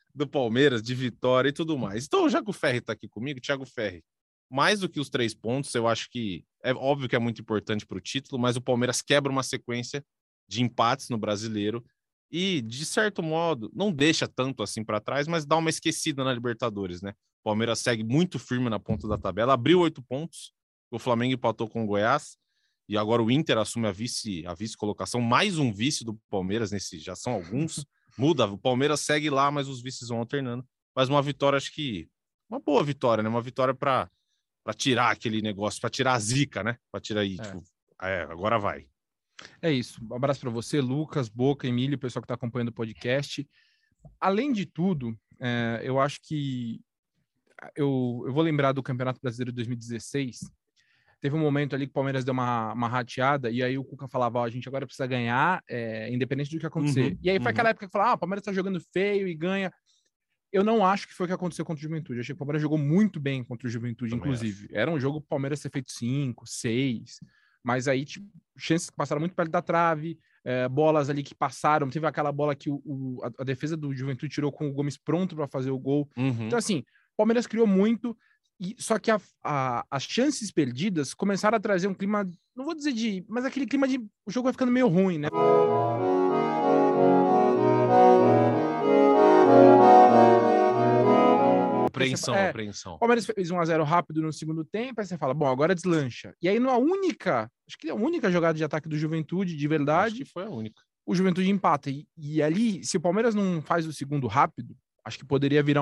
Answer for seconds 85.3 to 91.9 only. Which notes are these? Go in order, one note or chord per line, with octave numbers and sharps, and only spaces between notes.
C#3 E3 A#3 E4 G#4
A#2 A#3 E4
F#3 C#4 F#4
D#3 A#3 D#4 G#4
D#3 G#3 C#4 F#4
C#3 F#3 A#3 C#4
G#3 B3 F#4
B2 G#3 D#4
F#3 B3 D#4 F#4
A#2 G#3 B3 E4
D#3 A#3 D#4
G#3 C#4 G#4
D#3 G#3 D#4 F#4
B2 A#3 C#4
G#3 B3 D#4 F#4
A#2 A#3 D#4 F#4
G#3 D#4 F#4
B2 A#3 D#4
C#3 G#3 B3 E4 G#4
B2 F#3 C#4
B2 G#3 B3 E4